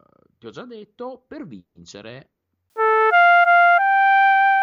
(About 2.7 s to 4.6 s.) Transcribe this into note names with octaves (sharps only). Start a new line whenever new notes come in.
A4
F5
F5
G5